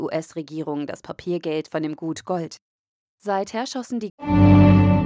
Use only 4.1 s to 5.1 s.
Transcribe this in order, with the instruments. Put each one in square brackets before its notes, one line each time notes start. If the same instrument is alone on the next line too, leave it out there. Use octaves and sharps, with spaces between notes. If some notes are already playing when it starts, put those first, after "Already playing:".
[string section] G1 F2 D3 F#3 D4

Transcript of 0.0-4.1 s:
US-Regierung das Papiergeld von dem Gut Gold. Seither schossen die